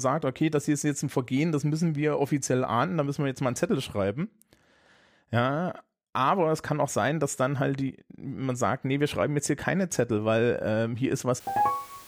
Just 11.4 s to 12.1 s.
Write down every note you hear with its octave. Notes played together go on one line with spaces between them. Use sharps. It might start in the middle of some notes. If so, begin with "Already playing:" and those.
G5
G#5
C#6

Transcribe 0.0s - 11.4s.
sagt, okay, das hier ist jetzt ein Vergehen, das müssen wir offiziell ahnen, da müssen wir jetzt mal einen Zettel schreiben. Ja, aber es kann auch sein, dass dann halt die, man sagt, nee, wir schreiben jetzt hier keine Zettel, weil ähm, hier ist was